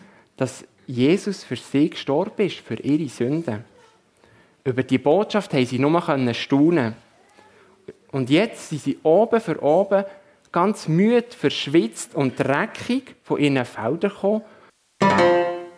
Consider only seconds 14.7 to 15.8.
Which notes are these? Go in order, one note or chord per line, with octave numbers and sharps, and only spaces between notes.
G3
G2
F3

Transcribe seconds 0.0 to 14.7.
dass Jesus für sie gestorben ist, für ihre Sünden. Über die Botschaft haben sie nur staunen Und jetzt sind sie oben für oben ganz müde, verschwitzt und dreckig von ihren Feldern gekommen